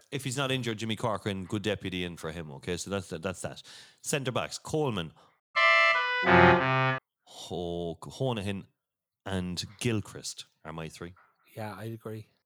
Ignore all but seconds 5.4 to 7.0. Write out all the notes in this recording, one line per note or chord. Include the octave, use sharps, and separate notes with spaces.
D5 E5 C6
B4
F#2 C3 F3 F#3
C3